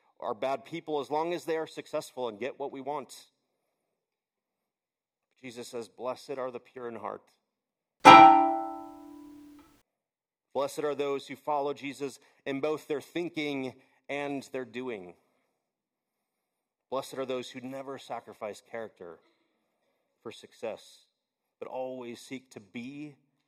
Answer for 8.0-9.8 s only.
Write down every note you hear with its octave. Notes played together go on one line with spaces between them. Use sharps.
D4 E4 E5 G5 A#5